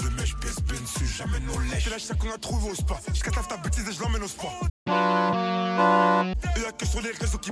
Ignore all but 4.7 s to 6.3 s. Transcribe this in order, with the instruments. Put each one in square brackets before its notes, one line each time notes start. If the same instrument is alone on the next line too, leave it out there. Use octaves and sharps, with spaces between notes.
[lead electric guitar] F#3 [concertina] D4 F4 B4
[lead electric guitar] F#3 [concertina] A#3
[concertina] D4 F4 B4